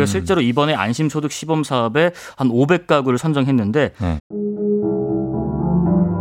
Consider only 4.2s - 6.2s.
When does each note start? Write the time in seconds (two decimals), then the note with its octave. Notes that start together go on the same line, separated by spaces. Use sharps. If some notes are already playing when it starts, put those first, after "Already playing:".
4.30 G#3
4.56 G#3
4.82 C2
5.08 C2
5.33 D2
5.60 F3
5.86 G2